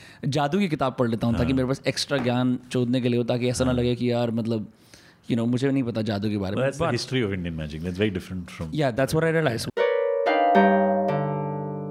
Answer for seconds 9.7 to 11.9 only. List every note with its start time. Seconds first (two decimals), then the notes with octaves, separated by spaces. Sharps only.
9.77 A#4 B4 C#5 D5
10.26 D4 D#4 B4 F5 G5
10.55 G2 G3 C#5 A#5 G6
11.08 D3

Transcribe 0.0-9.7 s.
जादू की किताब पढ़ लेता हूँ ताकि मेरे पास एक्स्ट्रा ज्ञान चोदने के लिए हो ताकि ऐसा ना लगे कि यार मतलब you know मुझे नहीं पता जादू के बारे well, में. that's the history of Indian magic that's very different from Yeah, that's what I realized,